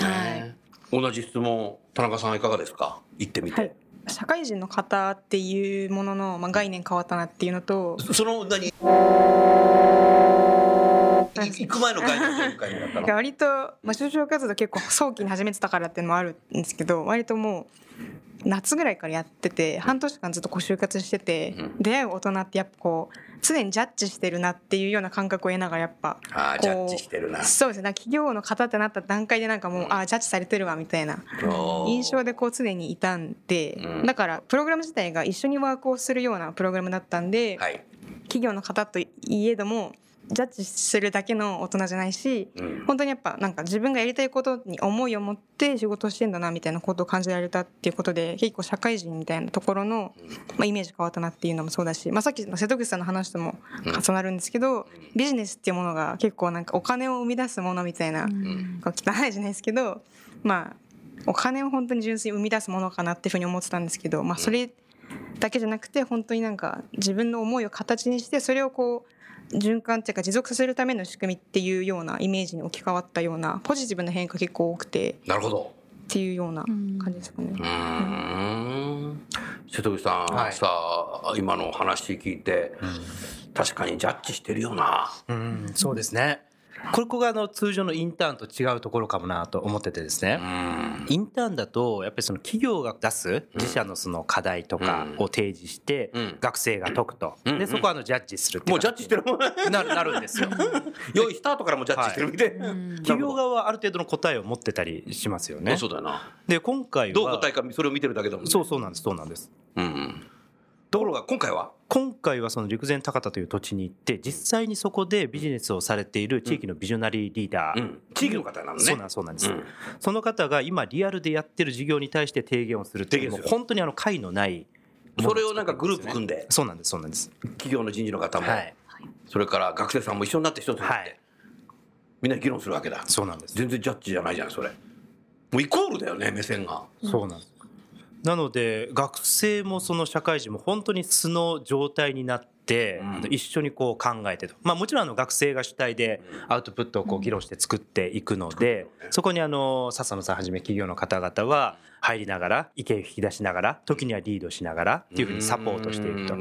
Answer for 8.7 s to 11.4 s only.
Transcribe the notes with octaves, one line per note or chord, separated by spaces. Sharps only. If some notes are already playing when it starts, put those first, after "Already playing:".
F#3 G3 B3 F4